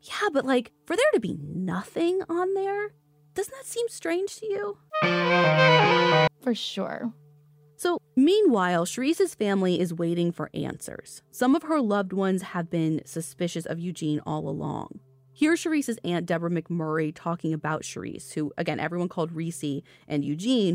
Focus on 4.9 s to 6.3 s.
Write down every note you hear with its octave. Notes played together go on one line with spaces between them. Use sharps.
D#5
F3 D5
B4
C5
D#3
C5
B4
G#4
F3
B4
D#3